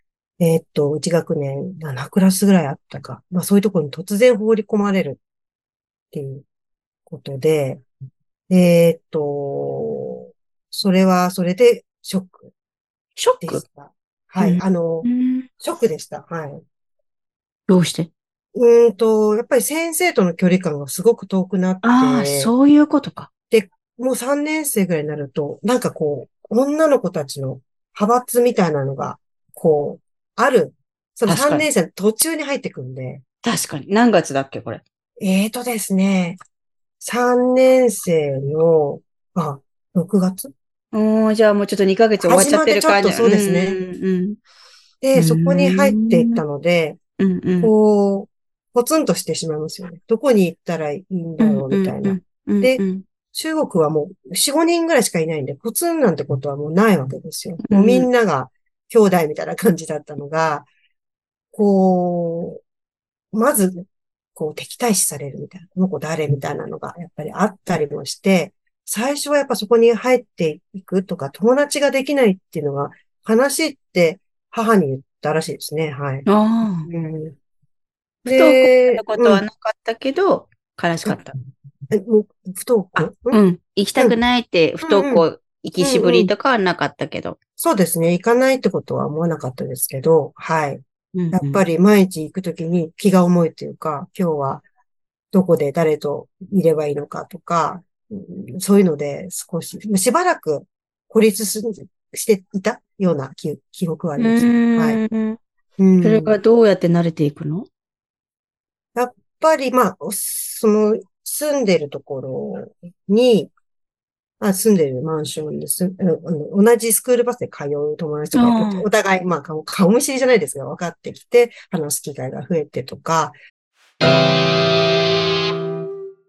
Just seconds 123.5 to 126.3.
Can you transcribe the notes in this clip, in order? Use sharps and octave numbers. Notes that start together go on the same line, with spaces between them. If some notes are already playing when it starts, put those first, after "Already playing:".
C#3 E3 G3 C4 G4 G#4 C5 E5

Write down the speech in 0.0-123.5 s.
えっ、ー、と、1学年7クラスぐらいあったか。まあそういうところに突然放り込まれるっていうことで、えっ、ー、と、それはそれでショック。ショック？はい。あの、ショックでした。はい。どうして？うんと、やっぱり先生との距離感がすごく遠くなって。ああ、そういうことか。で、もう3年生ぐらいになると、なんかこう、女の子たちの 派閥みたいなのが、こう、ある。その3年生の途中に入ってくんで。確かに。何月だっけ、これ？えーとですね。3年生の、あ、6月？おー、じゃあもうちょっと2ヶ月終わっちゃってる感じ。そうですね。うんうん、で、そこに入っていったので、うんうん、こう、ポツンとしてしまいますよね。どこに行ったらいいんだろうみたいな。で、中国はもう4、5人ぐらいしかいないんで、ポツンなんてことはもうないわけですよ。もうみんなが兄弟みたいな感じだったのが、こう、まず、こう敵対視されるみたいな、この子誰みたいなのがやっぱりあったりもして、最初はやっぱそこに入っていくとか、友達ができないっていうのが悲しいって母に言ったらしいですね。はい。ああ。うん。不登校のことはなかったけど、うん、悲しかった。え、もう、不登校？うん。行きたくないって、不登校、行きしぶりとかはなかったけど、そうですね。行かないってことは思わなかったですけど、はい。やっぱり毎日行くときに気が重いというか、今日はどこで誰といればいいのかとか、そういうので少し、しばらく孤立していたような記記憶はあります。はい。それがどうやって慣れていくの？やっぱり、まあ、その、住んでるところに、あ住んでるマンションです。同じスクールバスで通う友達とか、お互い、まあ顔、顔見知りじゃないですが、分かってきて、話す機会が増えてとか、